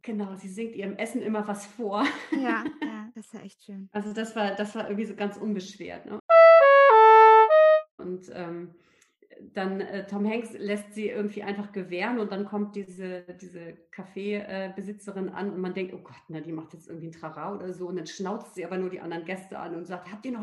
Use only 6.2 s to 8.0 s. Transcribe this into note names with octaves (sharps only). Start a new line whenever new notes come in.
E5
C#5
A4
D#5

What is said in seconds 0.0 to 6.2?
Genau, sie singt ihrem Essen immer was vor. Ja, ja, das war echt schön. Also das war, das war irgendwie so ganz unbeschwert, ne?